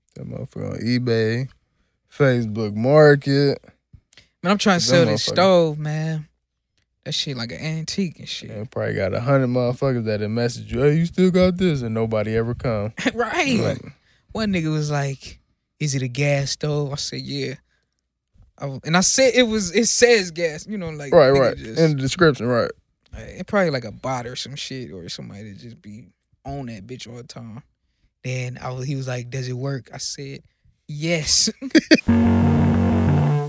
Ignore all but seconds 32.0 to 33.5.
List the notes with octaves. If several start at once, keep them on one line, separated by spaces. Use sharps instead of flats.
F#2 A#3
F#2
D3
F#2
F#2
F#2
D3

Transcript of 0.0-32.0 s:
That motherfucker on eBay, Facebook Market. Man, I'm trying to sell this stove, man. That shit like an antique and shit. Yeah, probably got a hundred motherfuckers that have messaged you. Hey, you still got this, and nobody ever come. right. Like, One nigga was like, "Is it a gas stove?" I said, "Yeah." I and I said it was. It says gas. You know, like right, right. just- In the description, right. it probably like a bot or some shit or somebody that just be on that bitch all the time. Then I was, he was like, "Does it work?" I said, "Yes."